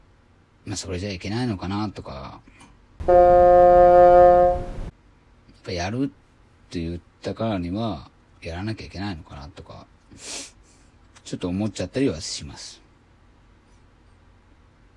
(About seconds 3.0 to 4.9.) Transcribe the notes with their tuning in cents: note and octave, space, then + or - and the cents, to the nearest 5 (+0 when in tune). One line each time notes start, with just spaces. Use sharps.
F3 +25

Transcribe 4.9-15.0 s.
やっぱやるって言ったからには、やらなきゃいけないのかなとか、ちょっと思っちゃったりはします。